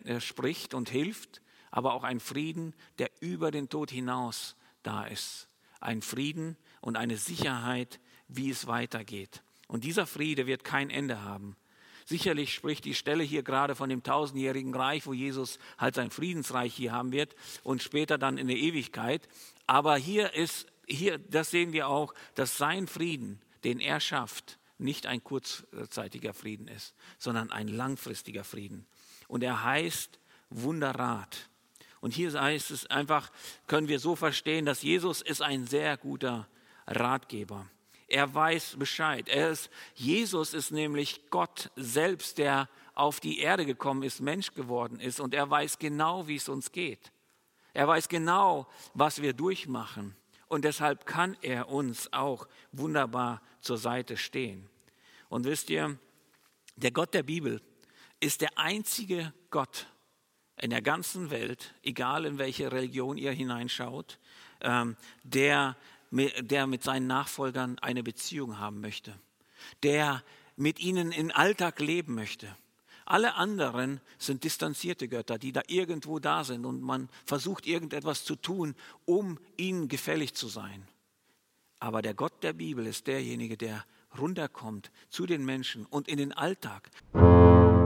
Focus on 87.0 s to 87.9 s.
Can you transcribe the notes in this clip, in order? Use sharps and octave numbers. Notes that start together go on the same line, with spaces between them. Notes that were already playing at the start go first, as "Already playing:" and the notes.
F2 A2